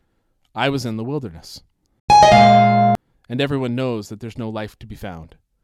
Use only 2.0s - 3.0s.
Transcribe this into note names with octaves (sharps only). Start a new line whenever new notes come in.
G#5
D#5
A#2 G#3 F5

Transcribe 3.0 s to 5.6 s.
and everyone knows that there's no life to be found